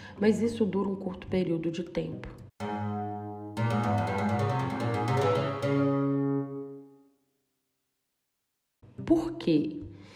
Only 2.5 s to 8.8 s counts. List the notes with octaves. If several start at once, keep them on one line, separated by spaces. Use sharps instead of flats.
G#2
A#2
G#2
E2
F2
G2
G#2
A#2
C#3
C3
F2
G#2
A#2
G#2
C3
C#3
E3
C#3
C#3